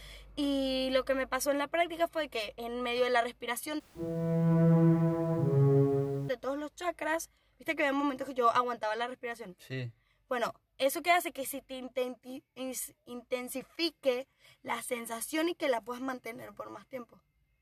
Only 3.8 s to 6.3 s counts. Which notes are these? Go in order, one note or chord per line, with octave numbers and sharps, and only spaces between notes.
E3
C#3